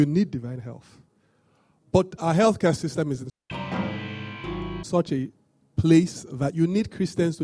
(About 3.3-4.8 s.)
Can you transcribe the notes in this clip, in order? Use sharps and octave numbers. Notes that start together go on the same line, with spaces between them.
F#2 C3 G3 B3 E4 C5 D5 A#5
E2 G#2 F3 A3 A#3
G#1 D#3 F#3 F4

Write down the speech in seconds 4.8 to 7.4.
such a place that you need Christians to